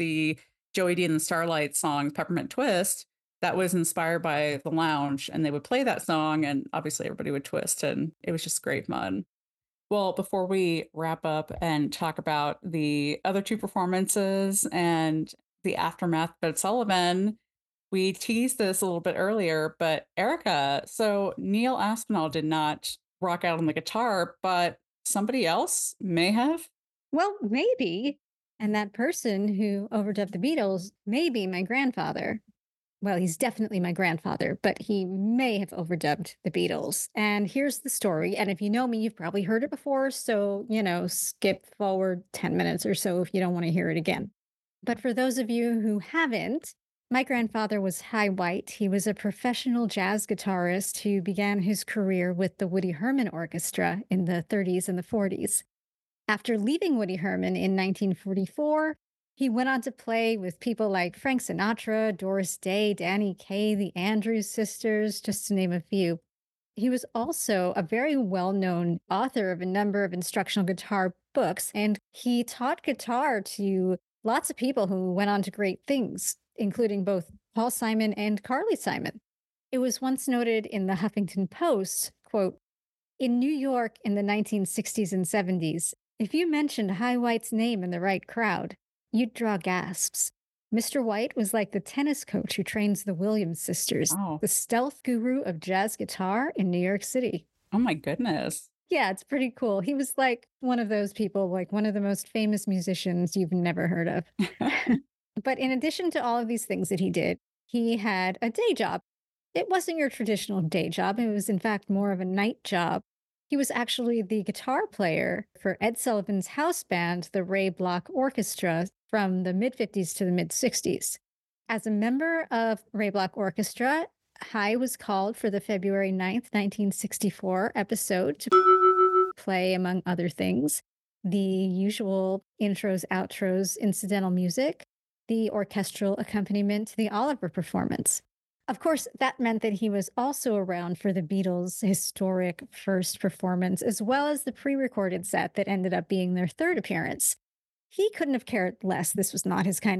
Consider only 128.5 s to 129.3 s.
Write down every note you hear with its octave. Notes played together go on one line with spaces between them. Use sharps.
F#4 E6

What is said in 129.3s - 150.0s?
play, among other things, the usual intros, outros, incidental music, the orchestral accompaniment to the Oliver performance. Of course, that meant that he was also around for the Beatles' historic first performance, as well as the pre recorded set that ended up being their third appearance. He couldn't have cared less. This was not his kind